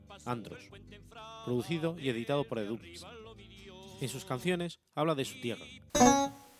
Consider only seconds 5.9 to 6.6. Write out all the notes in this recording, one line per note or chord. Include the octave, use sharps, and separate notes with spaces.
D4
B3
C#4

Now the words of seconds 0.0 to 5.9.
Andros, producido y editado por Edux. En sus canciones habla de su tierra,